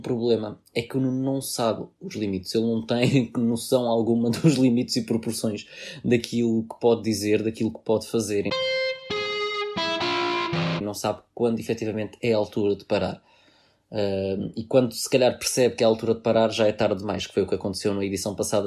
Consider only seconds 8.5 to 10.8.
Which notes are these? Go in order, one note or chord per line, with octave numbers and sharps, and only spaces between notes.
C5
G#4
E4
F4 B5
E3 C4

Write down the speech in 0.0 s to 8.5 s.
problema: é que o Nuno não sabe os limites, ele não tem noção alguma dos limites e proporções daquilo que pode dizer, daquilo que pode fazer e